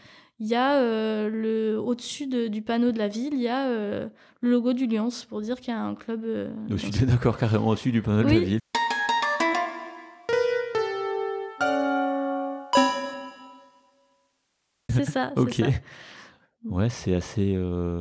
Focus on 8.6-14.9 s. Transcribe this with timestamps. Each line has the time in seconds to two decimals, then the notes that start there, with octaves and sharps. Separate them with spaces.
8.75 A#5
8.90 G#5
9.09 A#5
9.22 D5
9.40 E4
9.55 F4
10.29 A#4 B4
10.75 G4 A4
11.61 C#4 D5 F#5 F6
12.73 C4 C#5 B5